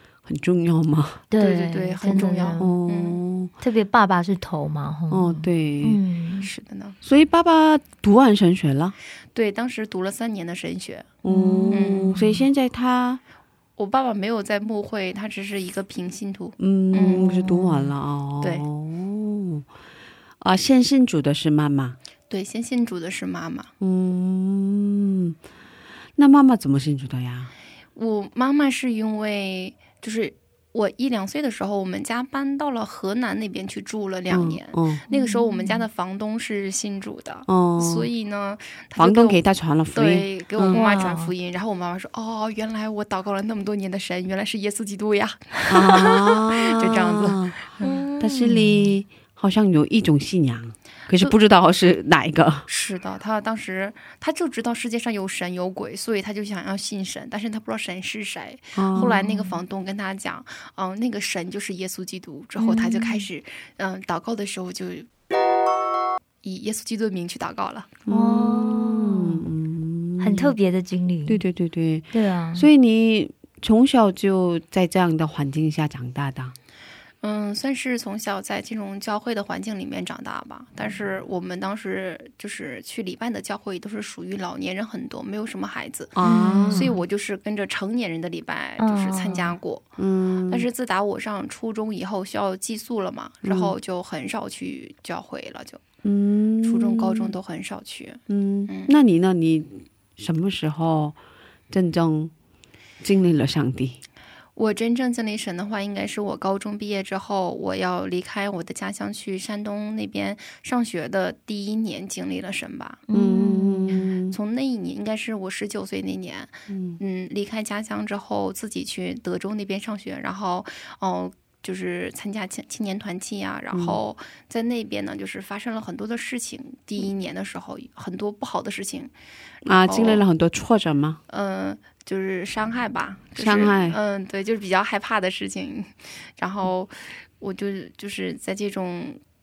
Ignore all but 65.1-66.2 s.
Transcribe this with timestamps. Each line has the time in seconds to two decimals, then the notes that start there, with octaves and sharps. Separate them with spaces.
65.31 F4 G4 B4 D#5 F#5 A#5
65.66 C#6 E6
65.94 F#5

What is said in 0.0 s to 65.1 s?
很重要吗？对对对很重要。哦，特别爸爸是头嘛，哦，，对，嗯，是的呢，所以爸爸读完神学了，对，当时读了三年的神学。哦，嗯。所以现在他，我爸爸没有在牧会，他只是一个平信徒。嗯，嗯。是读完了哦，对。啊，先信主的是妈妈，对，先信主的是妈妈。嗯，那妈妈怎么信主的呀？我妈妈是因为就是我一两岁的时候，我们家搬到了河南那边去住了两年。嗯，那个时候我们家的房东是信主的，哦，所以呢，房东给我他传了福音，对给我妈妈传福音。然后我妈妈说：“哦，原来我祷告了那么多年的神，原来是耶稣基督呀。啊，就这样子嗯他心里好像有一种信仰，可是不知道是哪一个。”是的，他当时他就知道世界上有神有鬼，所以他就想要信神，但是他不知道神是谁。后来那个房东跟他讲，嗯，那个神就是耶稣基督。之后他就开始，嗯，祷告的时候就